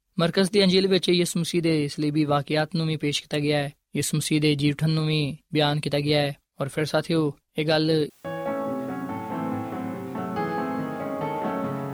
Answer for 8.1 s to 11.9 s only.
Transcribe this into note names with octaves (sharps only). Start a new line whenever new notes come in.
E3 C#5
A3 C#4
C3
F#3 C#4
A2 A4
E3 A3 C4
A2
F#3 C4
C3
F#3 A3
E3 G#4
A3 C4
D#3
G#3 C#4
D#3 A4
F#3 A3 C#4
C#3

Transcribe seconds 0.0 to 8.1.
ਮਰਕਜ਼ ਦੀ ਅੰਜੀਲ ਵਿੱਚ ਯਿਸੂ ਮਸੀਹ ਦੇ ਸਲੀਬੀ ਵਾਕਿਆਤ ਨੂੰ ਵੀ ਪੇਸ਼ ਕੀਤਾ ਗਿਆ ਹੈ, ਯਿਸੂ ਮਸੀਹ ਦੇ ਜੀਵਨ ਨੂੰ ਵੀ ਬਿਆਨ ਕੀਤਾ ਗਿਆ ਹੈ। ਔਰ ਫਿਰ ਸਾਥੀਓ, ਇਹ ਗੱਲ